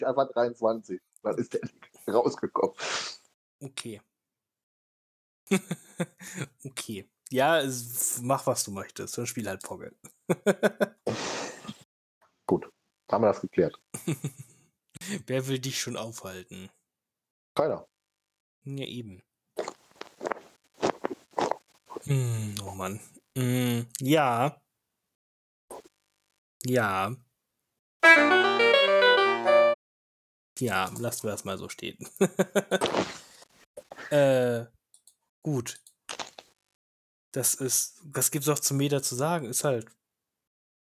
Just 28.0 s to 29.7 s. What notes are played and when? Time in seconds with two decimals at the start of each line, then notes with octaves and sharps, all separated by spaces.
28.04 E4
28.16 A#2 D4
28.30 F#4
28.37 A#2
28.44 G4
28.59 G3 A#4
28.74 C#5
28.81 G3
28.88 D5
29.02 A#2 B4
29.17 G4
29.24 A#2
29.45 F#3 D5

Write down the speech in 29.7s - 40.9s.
Ja, lassen wir das mal so stehen. äh, gut. Das ist, was gibt's auch zum Meter zu sagen? Ist halt,